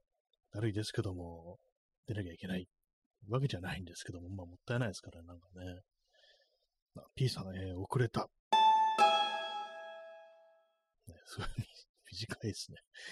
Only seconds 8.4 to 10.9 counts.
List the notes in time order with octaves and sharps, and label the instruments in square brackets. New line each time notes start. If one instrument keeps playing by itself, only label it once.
[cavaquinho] A5
E5 G#5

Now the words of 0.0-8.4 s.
だるいですけども、出なきゃいけないわけじゃないんですけども、まあ、もったいないですから、なんかね。あ P さん、えー、遅れた。